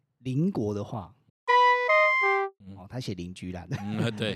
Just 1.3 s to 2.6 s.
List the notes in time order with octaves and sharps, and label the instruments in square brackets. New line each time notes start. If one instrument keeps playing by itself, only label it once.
[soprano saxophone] B4 [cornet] B5
[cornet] D#5 [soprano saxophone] C6
[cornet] G4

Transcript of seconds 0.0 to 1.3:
邻国的话。